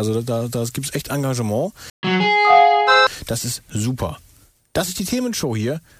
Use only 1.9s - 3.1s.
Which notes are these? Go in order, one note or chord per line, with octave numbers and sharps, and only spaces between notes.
F#3
G#4
F5 F#5 D#6
C5 E6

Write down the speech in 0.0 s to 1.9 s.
Also da, da gibt es echt Engagement.